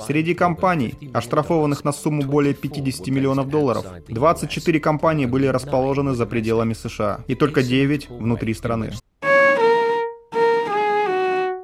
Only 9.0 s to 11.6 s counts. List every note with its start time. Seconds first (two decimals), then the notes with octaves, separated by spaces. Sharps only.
9.24 C#5
9.61 A#4
10.34 A#4
10.71 G#4
11.07 F#4